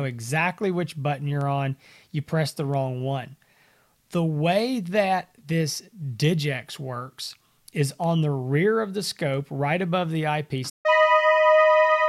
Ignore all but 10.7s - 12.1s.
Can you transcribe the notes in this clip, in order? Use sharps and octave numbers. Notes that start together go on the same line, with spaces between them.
D#5 B5